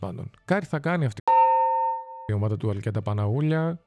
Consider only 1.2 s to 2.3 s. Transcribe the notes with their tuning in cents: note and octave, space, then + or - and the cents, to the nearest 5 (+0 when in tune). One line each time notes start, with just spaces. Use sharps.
C5 +0 A#5 -40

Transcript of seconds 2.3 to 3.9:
η ομάδα του Αλκέτα Παναγούλια,